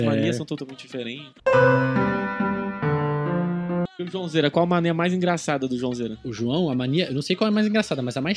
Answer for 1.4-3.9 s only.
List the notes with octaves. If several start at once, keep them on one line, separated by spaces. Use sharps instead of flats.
C5
C3 B4
G3
G3
D3
F3
F3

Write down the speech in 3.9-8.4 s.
E o João Zera, qual a mania mais engraçada do João Zera? O João, a mania, eu não sei qual é a mais engraçada, mas a mais